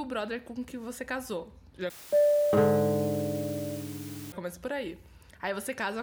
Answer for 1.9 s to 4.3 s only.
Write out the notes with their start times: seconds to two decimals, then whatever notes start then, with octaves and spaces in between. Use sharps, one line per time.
2.12 D5
2.53 G#2 D3